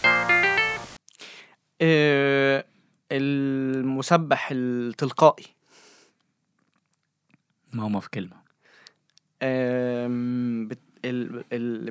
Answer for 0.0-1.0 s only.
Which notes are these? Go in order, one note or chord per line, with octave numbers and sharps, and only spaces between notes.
A#2 F3 A#3 C5
F4
G4
A4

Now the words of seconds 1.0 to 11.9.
آه المسبح التلقائي. ماما في كلمة. بت... ال... ال...